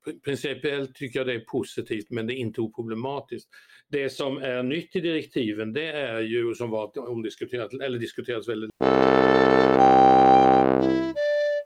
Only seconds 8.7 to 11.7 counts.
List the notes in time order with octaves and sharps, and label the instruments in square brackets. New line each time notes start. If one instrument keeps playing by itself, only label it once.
[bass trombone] C2 [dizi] A4
[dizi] G5
E4
D5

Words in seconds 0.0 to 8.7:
principiellt tycker jag det är positivt men det är inte oproblematiskt. Det som är nytt i direktiven det är ju, som var omdiskuterat, eller diskuterats väldigt